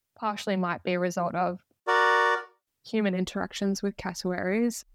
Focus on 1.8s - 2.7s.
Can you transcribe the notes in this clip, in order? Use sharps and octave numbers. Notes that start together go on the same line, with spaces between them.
F#4 A#4 D5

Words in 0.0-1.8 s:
partially might be a result of